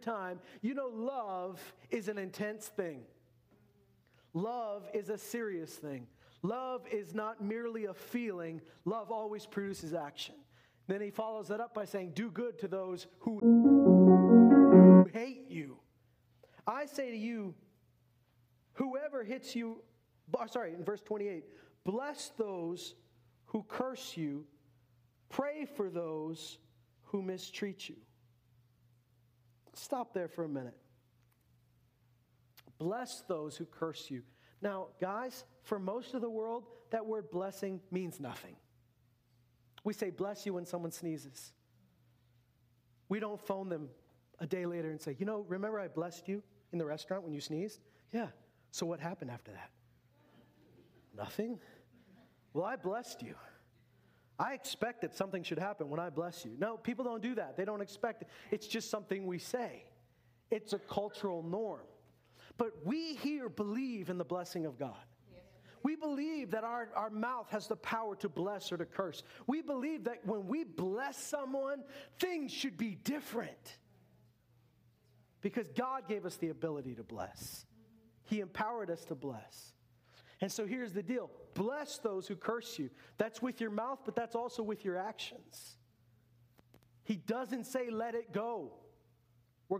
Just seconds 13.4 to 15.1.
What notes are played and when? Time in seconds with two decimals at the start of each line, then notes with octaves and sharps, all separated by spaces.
13.41 A#3
13.64 C#4
13.85 F#3
14.07 F#4
14.28 A#3
14.50 C#4
14.72 F#3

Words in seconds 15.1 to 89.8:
hate you. I say to you, whoever hits you, sorry, in verse 28, bless those who curse you Pray for those who mistreat you. Stop there for a minute. Bless those who curse you. Now, guys, for most of the world, that word blessing means nothing. We say bless you when someone sneezes. We don't phone them a day later and say, you know, remember I blessed you in the restaurant when you sneezed? Yeah. So what happened after that? Nothing. Well, I blessed you. I expect that something should happen when I bless you. No, people don't do that. They don't expect it. It's just something we say, it's a cultural norm. But we here believe in the blessing of God. We believe that our, our mouth has the power to bless or to curse. We believe that when we bless someone, things should be different. Because God gave us the ability to bless, He empowered us to bless. And so here's the deal bless those who curse you. That's with your mouth, but that's also with your actions. He doesn't say, let it go. We're